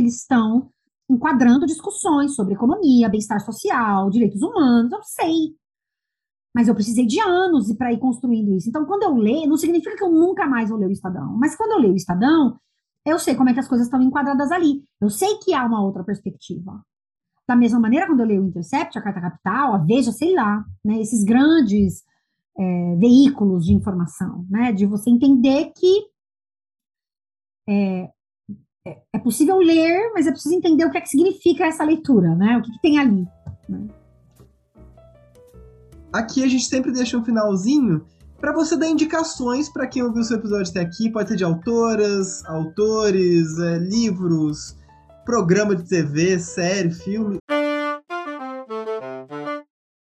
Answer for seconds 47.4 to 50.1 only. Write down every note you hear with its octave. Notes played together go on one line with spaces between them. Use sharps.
D4
F4
D4
C4
A3
A3
C3
D3
D4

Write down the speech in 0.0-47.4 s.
eles estão enquadrando discussões sobre economia, bem-estar social, direitos humanos, eu sei. Mas eu precisei de anos para ir construindo isso. Então, quando eu leio, não significa que eu nunca mais vou ler o Estadão. Mas quando eu leio o Estadão, eu sei como é que as coisas estão enquadradas ali. Eu sei que há uma outra perspectiva. Da mesma maneira, quando eu leio o Intercept, a Carta Capital, a Veja, sei lá, né, esses grandes é, veículos de informação, né, de você entender que é, é, é possível ler, mas é preciso entender o que é que significa essa leitura, né, o que, que tem ali. Né. Aqui a gente sempre deixa um finalzinho para você dar indicações para quem ouviu o seu episódio até aqui. Pode ser de autoras, autores, é, livros, programa de TV, série, filme,